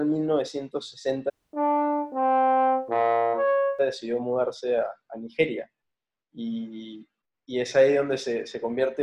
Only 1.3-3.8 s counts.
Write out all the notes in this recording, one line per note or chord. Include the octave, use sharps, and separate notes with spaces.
D4
C4
A#2
C#5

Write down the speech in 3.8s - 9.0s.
decidió mudarse a, Nigeria. Y, es ahí donde se, convierte